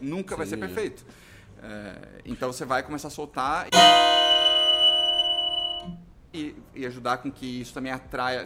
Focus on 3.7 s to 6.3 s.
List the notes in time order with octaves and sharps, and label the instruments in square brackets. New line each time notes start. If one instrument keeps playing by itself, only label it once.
[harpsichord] D#4 F4 B4 [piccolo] F#7